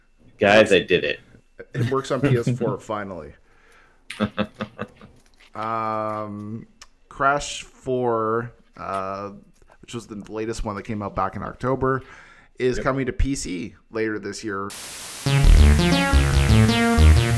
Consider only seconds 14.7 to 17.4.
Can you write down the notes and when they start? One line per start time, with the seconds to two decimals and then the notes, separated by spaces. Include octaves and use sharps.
15.26 C#3
15.43 D#1
15.57 D2
15.79 F3
15.92 C#4
16.13 C#2
16.33 C#2
16.49 A2
16.69 A#3
16.98 D#2
17.16 A#2